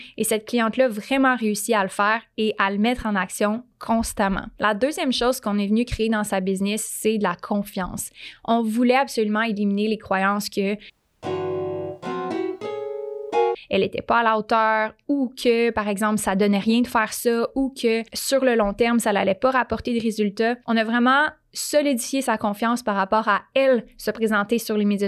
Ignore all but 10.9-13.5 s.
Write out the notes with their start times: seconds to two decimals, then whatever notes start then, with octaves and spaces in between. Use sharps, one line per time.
11.23 G2 D3 E3 F#4
12.02 F3 F#3 B3 C4
12.30 E4 F#4 G4
12.61 G#4 A4 C#5
13.32 F#4 A#4 F5 G5 G#5